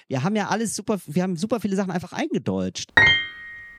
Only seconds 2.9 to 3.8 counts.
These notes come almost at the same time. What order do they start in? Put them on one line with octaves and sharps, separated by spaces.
A#6 C7 G7